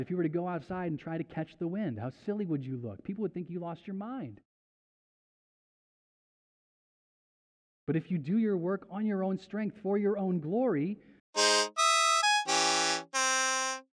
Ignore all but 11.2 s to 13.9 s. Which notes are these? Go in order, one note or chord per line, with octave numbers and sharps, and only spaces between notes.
G#3 D#4 C5
E5 D#6
G#5
E3 C#4 G4
C4